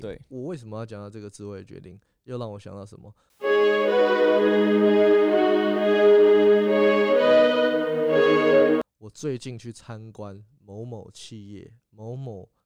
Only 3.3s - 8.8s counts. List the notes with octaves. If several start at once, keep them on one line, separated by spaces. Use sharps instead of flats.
G#3 D#4 G#4 C#5
F#4 B4
G#4
G#4
F#4
G#4
G#4
G#4 C#5
D#3 B3 D#4 B4 D#5
G#4 C#5